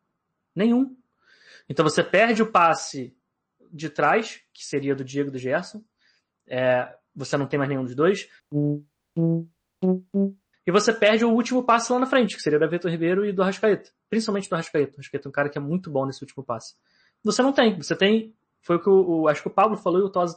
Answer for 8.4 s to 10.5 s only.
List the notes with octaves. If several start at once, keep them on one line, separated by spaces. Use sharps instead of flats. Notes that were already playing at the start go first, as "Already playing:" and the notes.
D3
E3
F#3
G3